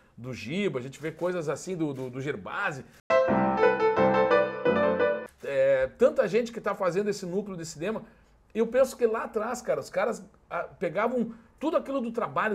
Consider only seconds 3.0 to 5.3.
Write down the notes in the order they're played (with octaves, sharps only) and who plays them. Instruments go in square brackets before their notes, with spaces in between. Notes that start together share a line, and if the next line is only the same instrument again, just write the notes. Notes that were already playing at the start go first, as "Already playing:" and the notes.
[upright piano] C5 E5
C2 C3 G3
A4
B4
A4
C2 C3 G3 A4 C5
A4 C5
B4 D5
F#2 F#3 A3 B4
D5
A4 C5
B4 D5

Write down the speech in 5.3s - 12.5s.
é, tanta gente que está fazendo esse núcleo de cinema. Eu penso que lá atrás, cara, os caras a, ah, pegavam tudo aquilo do trabalho